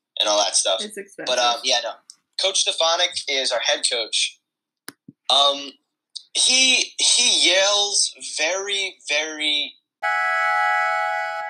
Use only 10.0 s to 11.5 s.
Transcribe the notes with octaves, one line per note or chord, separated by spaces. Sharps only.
E5 F#5 G#5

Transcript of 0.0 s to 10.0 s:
and all that stuff. it's expensive. But um, yeah, no. Coach Stefanik is our head coach. Um, he he yells very very